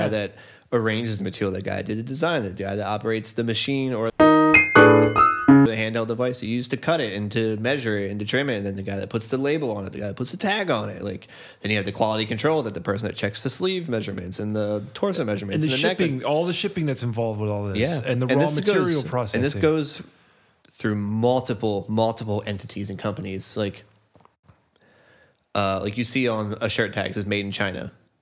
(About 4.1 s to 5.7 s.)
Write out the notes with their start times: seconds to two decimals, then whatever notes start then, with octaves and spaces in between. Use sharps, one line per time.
4.20 D#3 D#4
4.54 C7 D#7
4.75 A2 D4 G#4 B4 C#6 F#6
5.16 D#6 E6
5.48 C#3